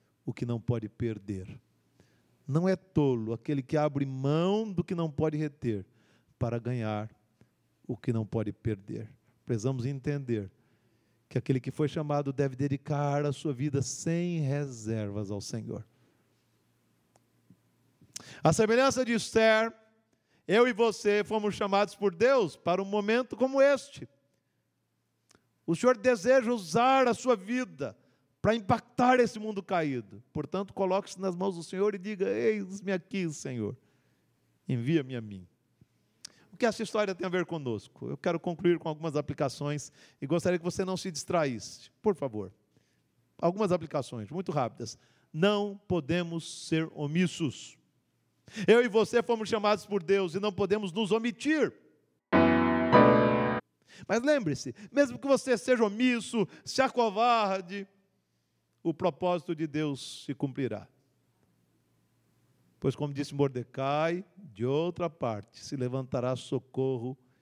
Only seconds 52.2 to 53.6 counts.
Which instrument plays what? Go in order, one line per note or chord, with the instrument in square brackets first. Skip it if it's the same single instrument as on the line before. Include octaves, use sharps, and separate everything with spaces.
[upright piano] F#2 E3 B3
C#2 B2 A3 D4 B5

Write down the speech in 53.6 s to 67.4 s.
Mas lembre-se, mesmo que você seja omisso, se acovarde, o propósito de Deus se cumprirá. Pois, como disse Mordecai, de outra parte se levantará socorro